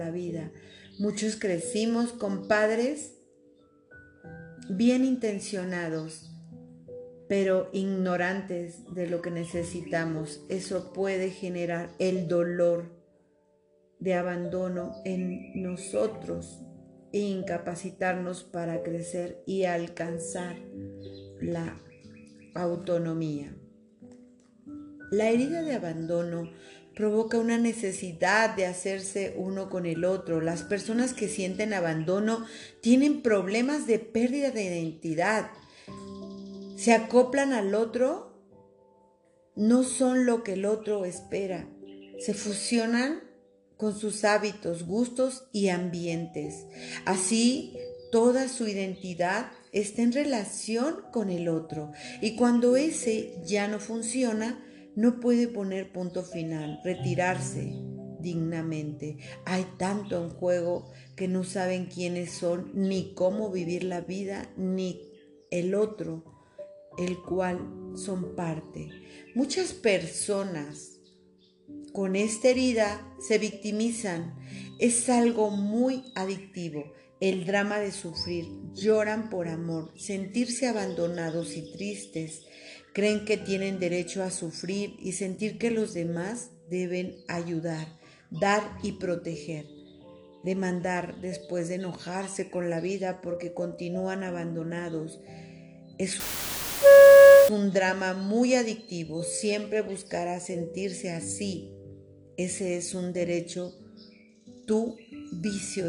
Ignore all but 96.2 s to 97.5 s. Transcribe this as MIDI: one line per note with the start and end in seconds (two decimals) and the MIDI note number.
96.85 97.47 73